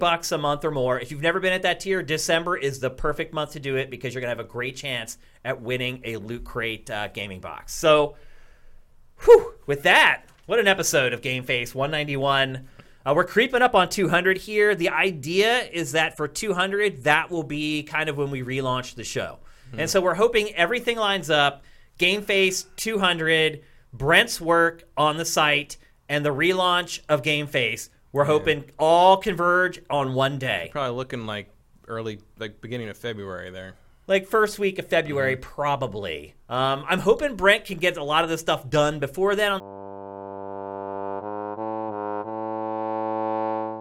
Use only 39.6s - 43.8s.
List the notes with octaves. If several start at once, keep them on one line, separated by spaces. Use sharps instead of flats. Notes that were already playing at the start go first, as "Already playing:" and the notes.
Already playing: G2
G#2
A2
G#2
A2